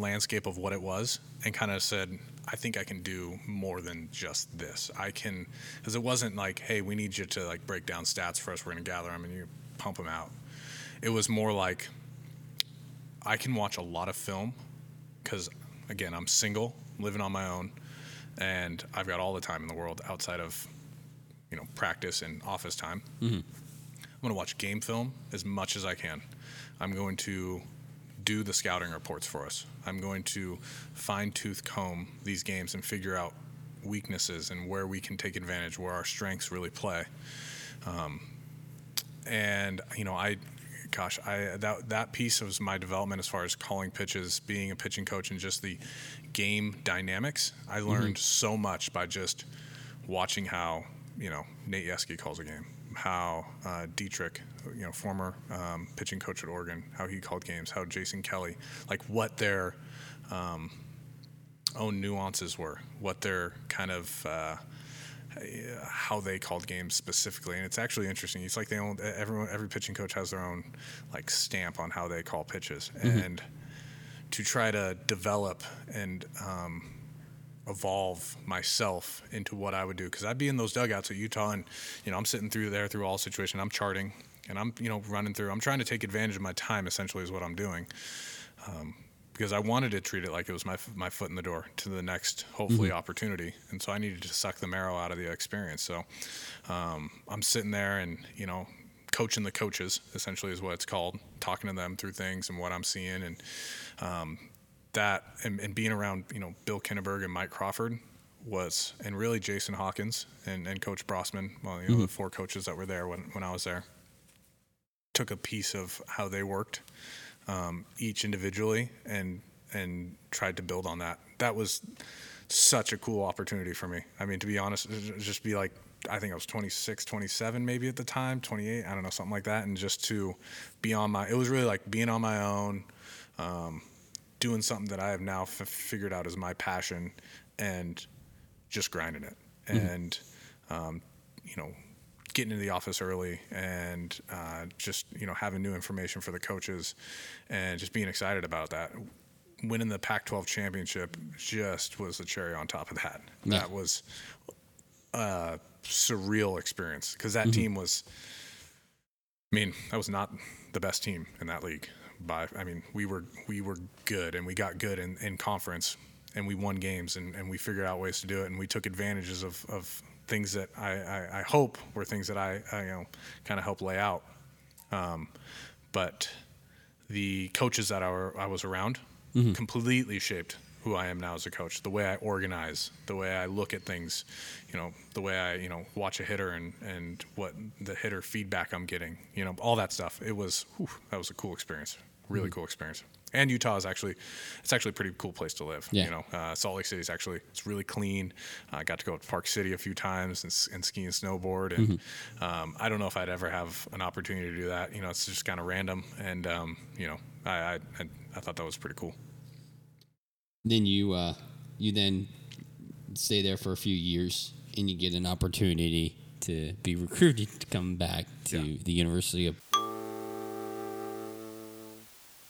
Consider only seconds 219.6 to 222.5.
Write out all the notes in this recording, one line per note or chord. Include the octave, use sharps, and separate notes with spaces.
A2 G4 D6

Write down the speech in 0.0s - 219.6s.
landscape of what it was and kind of said, I think I can do more than just this. I can because it wasn't like, hey, we need you to like break down stats for us. We're going to gather them and you pump them out. It was more like I can watch a lot of film because again, I'm single, living on my own, and I've got all the time in the world outside of you know practice and office time. Mm-hmm. I'm going to watch game film as much as I can. I'm going to do the scouting reports for us. I'm going to fine tooth comb these games and figure out weaknesses and where we can take advantage, where our strengths really play. Um, and you know, I, gosh, I that that piece was my development as far as calling pitches, being a pitching coach, and just the game dynamics. I learned so much by just watching how you know Nate Yeskie calls a game, how uh, Dietrich, you know, former um, pitching coach at Oregon, how he called games, how Jason Kelly, like what their um, own nuances were, what their kind of uh, how they called games specifically, and it's actually interesting. It's like they own everyone. Every pitching coach has their own like stamp on how they call pitches, and to try to develop and um, evolve myself into what I would do because I'd be in those dugouts at Utah, and you know I'm sitting through there through all situation. I'm charting, and I'm you know running through. I'm trying to take advantage of my time. Essentially, is what I'm doing. Um, because I wanted to treat it like it was my my foot in the door to the next hopefully opportunity, and so I needed to suck the marrow out of the experience. So um, I'm sitting there and you know coaching the coaches essentially is what it's called, talking to them through things and what I'm seeing and um, that and, and being around you know Bill Kinneberg and Mike Crawford was and really Jason Hawkins and, and Coach Brossman, well you know the four coaches that were there when when I was there took a piece of how they worked um, each individually and and tried to build on that. That was such a cool opportunity for me. I mean, to be honest, just be like, I think I was 26, 27 maybe at the time, 28, I don't know, something like that. And just to be on my, it was really like being on my own, um, doing something that I have now f- figured out as my passion and just grinding it. And, um, you know, getting into the office early and uh, just you know having new information for the coaches and just being excited about that. Winning the Pac-12 championship just was the cherry on top of that. Yeah. That was a surreal experience because that team was. I mean, that was not the best team in that league. By I mean, we were we were good and we got good in, in conference and we won games and, and we figured out ways to do it and we took advantages of, of things that I, I, I hope were things that I, I you know kind of helped lay out. Um, but the coaches that I, were, I was around completely shaped who I am now as a coach. The way I organize, the way I look at things, you know, the way I you know watch a hitter and and what the hitter feedback I'm getting, you know, all that stuff. It was whew, that was a cool experience, really cool experience. And Utah is actually, it's actually a pretty cool place to live. Yeah. You know, uh, Salt Lake City is actually it's really clean. I got to go to Park City a few times and, and ski and snowboard, and um, I don't know if I'd ever have an opportunity to do that. You know, it's just kind of random, and um, you know, I I I thought that was pretty cool. Then you uh, you then stay there for a few years, and you get an opportunity to be recruited to come back to Yeah. the University of